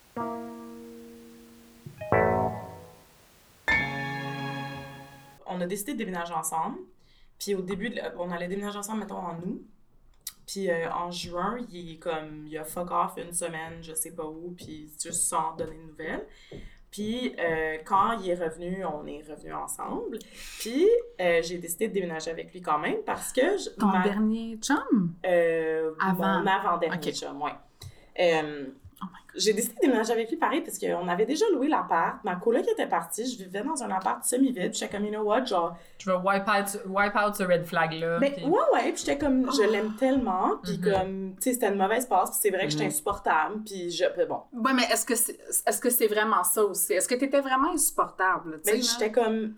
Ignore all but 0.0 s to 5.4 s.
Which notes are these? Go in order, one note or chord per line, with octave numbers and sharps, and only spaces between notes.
A#3 E4
D#5 G#5
A1 F#2 A3 C#5 D5 E5
C#3 E3 A#3 C#5 G#5 A6 C7 C#7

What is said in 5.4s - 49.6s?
On a décidé de déménager ensemble. Puis au début, de- on allait déménager ensemble, mettons, en août. Puis en juin, il est comme. Il a fuck off une semaine, je sais pas où, puis juste sans donner de nouvelles. Puis euh, quand il est revenu, on est revenu ensemble. Puis euh, j'ai décidé de déménager avec lui quand même parce que. je- Ton ma- dernier chum? euh, Avant. Mon avant-dernier Ok. chum, ouais. Oh j'ai décidé de déménager avec lui pareil parce qu'on avait déjà loué l'appart. Ma coloc était partie. Je vivais dans un appart semi-vide. Puis J'étais comme, you know what, genre. Je vais wipe out, wipe out ce red flag-là. Ben, puis- ouais, ouais. Puis j'étais comme, je l'aime tellement. Puis Mhm. comme, tu sais, c'était une mauvaise passe. Puis c'est vrai que j'étais Mhm. insupportable. Puis je. bon. Ouais, mais est-ce que c'est est-ce que c'est vraiment ça aussi? Est-ce que t'étais vraiment insupportable? tu Mais j'étais comme.